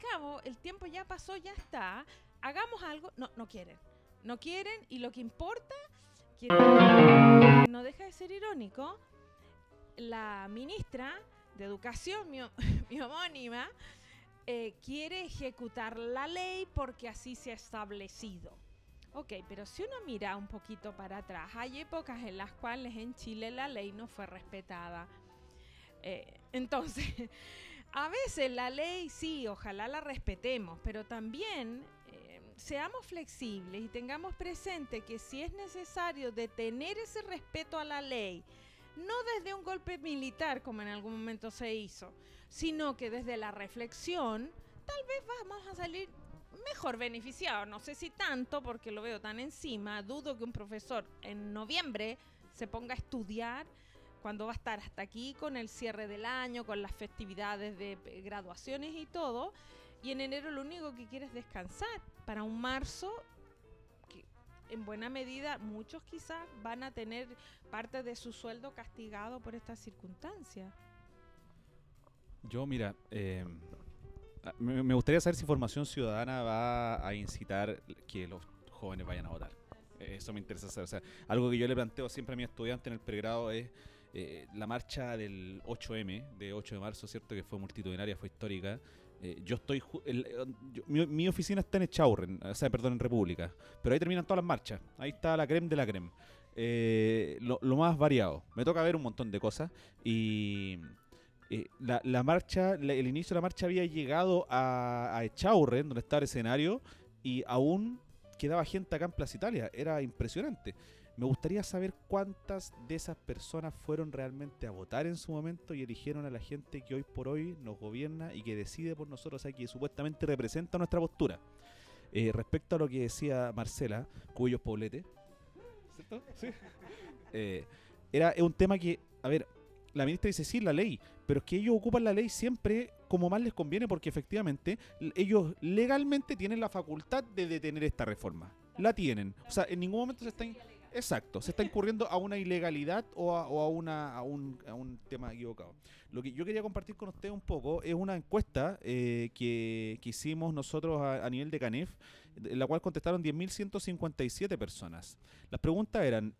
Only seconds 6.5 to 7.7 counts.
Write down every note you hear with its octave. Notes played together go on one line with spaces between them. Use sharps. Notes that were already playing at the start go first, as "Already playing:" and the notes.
Already playing: F3
B3
F#3 A#3
F3
D#3
C#3
C#3 B3